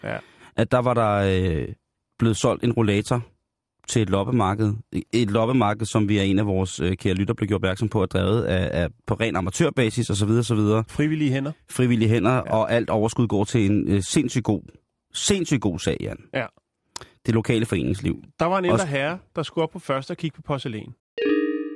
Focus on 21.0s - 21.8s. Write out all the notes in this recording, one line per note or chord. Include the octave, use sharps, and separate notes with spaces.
D4 D#4 G#4 A#4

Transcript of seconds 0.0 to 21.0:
Ja. At der var der øh, blevet solgt en rollator til et loppemarked. Et loppemarked, som vi er en af vores øh, kære lytter blev gjort opmærksom på, er drevet af, af, på ren amatørbasis osv. osv. Frivillige hænder. Frivillige hænder, ja. og alt overskud går til en øh, sindssygt god, sindssygt god sag, Jan. Ja. Det lokale foreningsliv. Der var en ældre herre, der skulle op på første og kigge på porcelæn.